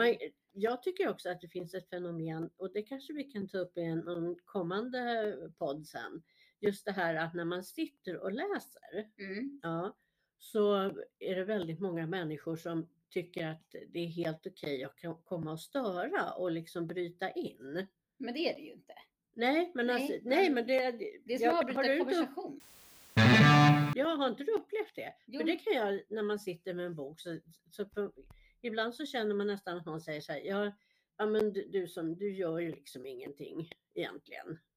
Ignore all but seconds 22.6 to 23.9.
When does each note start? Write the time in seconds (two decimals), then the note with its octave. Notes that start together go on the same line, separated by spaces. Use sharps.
23.17 A2
23.25 B2
23.33 A3
23.40 D3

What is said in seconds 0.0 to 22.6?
Men jag tycker också att det finns ett fenomen och det kanske vi kan ta upp i en, någon kommande podd sen. Just det här att när man sitter och läser, Mm. ja, så är det väldigt många människor som tycker att det är helt okej att ko- komma och störa och liksom bryta in. Men det är det ju inte. Nej, men, Nej, alltså, nej, men det, Det är som att avbryta du inte konversation.